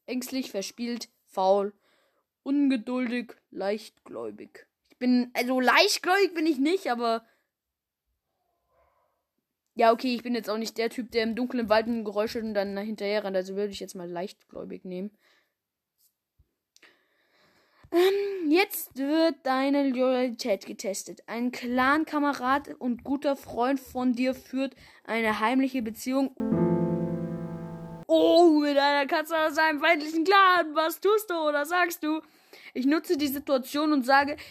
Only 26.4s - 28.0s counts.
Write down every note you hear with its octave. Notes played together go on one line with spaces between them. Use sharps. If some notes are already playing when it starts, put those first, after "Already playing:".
Already playing: A3 C4
E3
F3